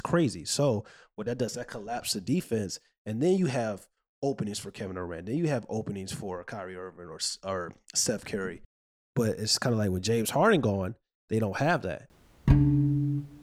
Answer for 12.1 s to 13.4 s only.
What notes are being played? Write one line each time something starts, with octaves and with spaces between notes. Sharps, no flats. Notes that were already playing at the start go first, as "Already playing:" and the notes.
C#3 D4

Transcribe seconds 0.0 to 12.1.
crazy. So what that does, that collapse the defense, and then you have openings for Kevin Durant. Then you have openings for Kyrie Irving or or Steph Curry. But it's kind of like with James Harden gone, they don't have that,